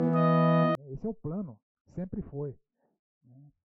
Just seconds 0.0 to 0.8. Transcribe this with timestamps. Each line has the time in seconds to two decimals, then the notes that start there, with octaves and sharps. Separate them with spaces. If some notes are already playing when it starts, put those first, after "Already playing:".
Already playing: E3 B3
0.14 D#5